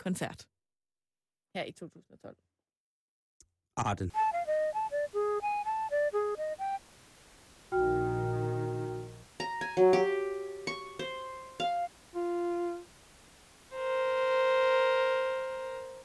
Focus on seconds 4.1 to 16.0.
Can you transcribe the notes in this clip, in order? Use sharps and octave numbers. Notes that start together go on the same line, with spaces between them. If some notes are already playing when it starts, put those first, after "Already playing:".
A5
F5
D#5
A5
D5
G#4
G#5
A5
D5
G#4
D#5
G5
A#1 D#3 F#4 G5 F6
A#5
G#5
F#3
G4
C#6
C5
F5
F4
A#4 C5